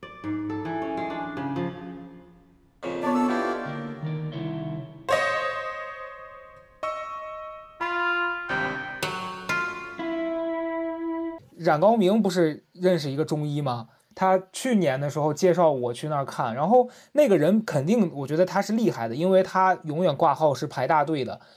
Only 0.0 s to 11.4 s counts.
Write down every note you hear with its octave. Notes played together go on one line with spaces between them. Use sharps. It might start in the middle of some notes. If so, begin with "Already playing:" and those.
D5
G#2
A4
E3
C#4
G#3
D4
C#3
F3
F2 A#2 C#3
B3 D4 C#5 D5
A4 E6
B2 E4 F4 G4 D5
D3 A#3 D4
D#3 A#4 D5
C2 D#3 E4 C#5 E5 C6
C5 C#5 D#5
D#5 C#6 E6
F4 B5 C6
G#1 G2 C3 G5
F#3
F4
E4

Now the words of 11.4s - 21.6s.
冉高明不是认识一个中医吗？他去年的时候介绍我去那儿看，然后那个人肯定我觉得他是厉害的，因为他永远挂号是排大队的。